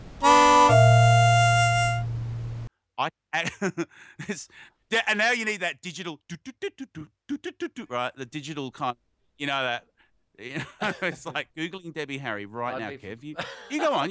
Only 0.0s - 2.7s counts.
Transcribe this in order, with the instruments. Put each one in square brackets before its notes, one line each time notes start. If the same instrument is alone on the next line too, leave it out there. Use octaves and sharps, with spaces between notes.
[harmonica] B3 D4 B5
[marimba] A#2 E5 [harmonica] F5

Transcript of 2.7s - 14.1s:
I and now you need that digital, right? The digital kind, you know that. You know, it's like googling Debbie Harry right I'd now, Kev. You, you go on.